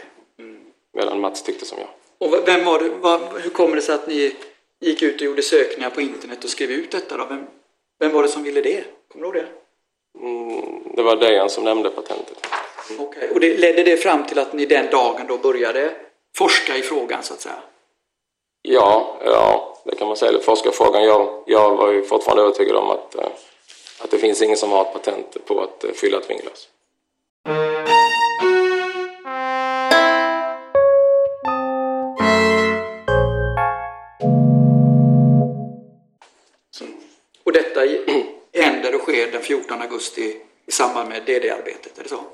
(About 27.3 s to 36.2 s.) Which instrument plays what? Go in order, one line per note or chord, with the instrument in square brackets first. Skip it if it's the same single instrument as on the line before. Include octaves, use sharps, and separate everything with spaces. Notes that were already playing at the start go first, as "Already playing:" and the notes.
[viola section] D#3
A#5
F#4
[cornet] C4
[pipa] E4
[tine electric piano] C#5
[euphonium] C4 [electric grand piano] A5 D#6
[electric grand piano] F#2 A3 [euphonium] A4 [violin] E5 C6
[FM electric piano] A#1 G#4 C5 C#5 G6
F5 G#5 A5 C#6
[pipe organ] C#3 E3 G#3 A#3